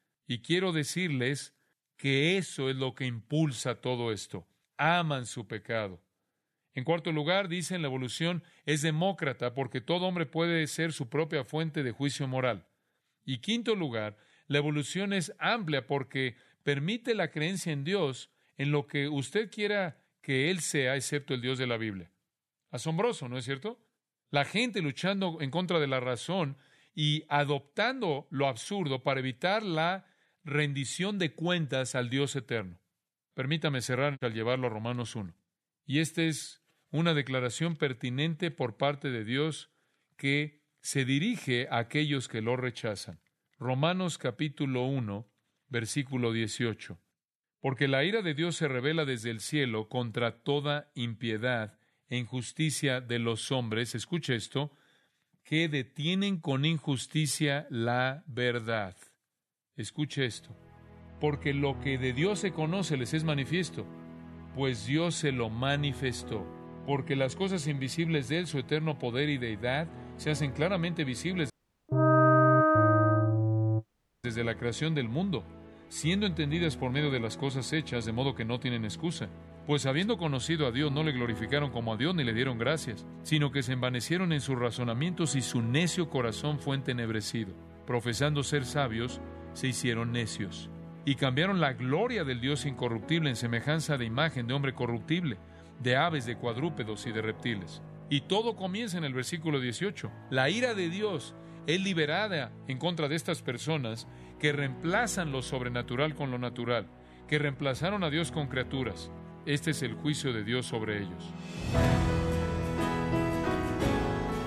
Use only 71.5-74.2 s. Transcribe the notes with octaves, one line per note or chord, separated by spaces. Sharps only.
C3 D#4
A2